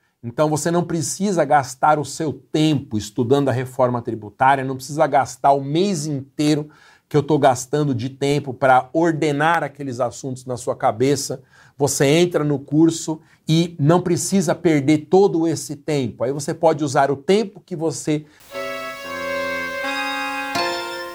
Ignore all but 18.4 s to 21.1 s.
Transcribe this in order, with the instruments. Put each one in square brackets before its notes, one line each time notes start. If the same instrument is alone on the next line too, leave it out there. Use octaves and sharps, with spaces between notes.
[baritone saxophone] C3 [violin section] C#5 [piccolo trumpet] E5
[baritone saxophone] F2 [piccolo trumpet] C5
[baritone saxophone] C#4 [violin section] D#6
[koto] F4 A5 [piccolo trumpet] A#4 [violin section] C5 A6